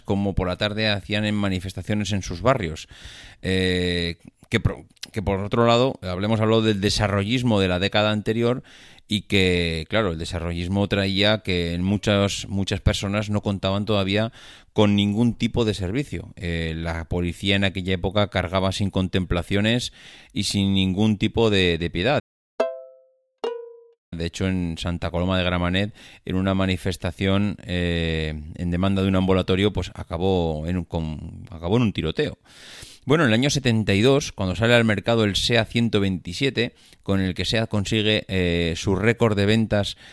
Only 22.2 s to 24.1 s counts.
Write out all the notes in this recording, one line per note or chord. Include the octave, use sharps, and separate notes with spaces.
C5 E5
A#4 B4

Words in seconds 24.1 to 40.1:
De hecho, en Santa Coloma de Gramanet, en una manifestación eh, en demanda de un ambulatorio, pues acabó en un, con- acabó en un tiroteo. Bueno, en el año 72, cuando sale al mercado el SEA 127, con el que SEA consigue eh, su récord de ventas